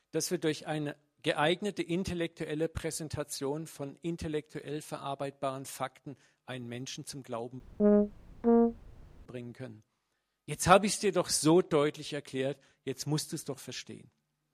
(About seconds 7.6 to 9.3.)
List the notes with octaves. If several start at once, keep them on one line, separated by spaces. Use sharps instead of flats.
G#3
A#3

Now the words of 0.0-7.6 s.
dass wir durch eine geeignete intellektuelle Präsentation von intellektuell verarbeitbaren Fakten einen Menschen zum Glauben